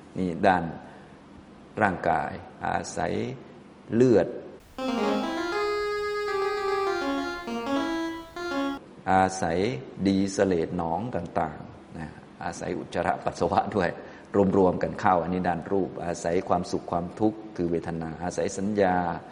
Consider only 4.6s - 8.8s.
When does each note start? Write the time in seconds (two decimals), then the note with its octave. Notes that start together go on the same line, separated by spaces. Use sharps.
4.78 C4
4.88 A#3
4.98 G#3
5.03 C#4
5.07 C4
5.23 E4
5.37 F4
5.52 G#4
6.28 G4
6.42 G#4
6.58 G4
6.68 G#4
6.72 G4
6.87 F4
7.01 C#4
7.18 F4
7.47 A#3
7.67 C#4
7.76 E4
8.36 F4
8.51 C#4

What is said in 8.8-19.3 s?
อาศัยดีเสลดหนองต่างๆนะอาศัยอุจจาระปัสสาวะด้วยรวมๆกันเข้าอันนี้ด้านรูป อาศัยความสุขความทุกข์คือเวทนา อาศัยสัญญา